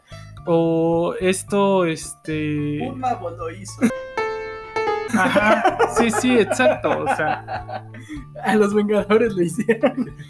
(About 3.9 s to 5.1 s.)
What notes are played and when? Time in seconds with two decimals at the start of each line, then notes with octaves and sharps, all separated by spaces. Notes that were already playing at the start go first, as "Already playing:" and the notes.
Already playing: C5
4.17 A4
4.76 A4
4.87 G#4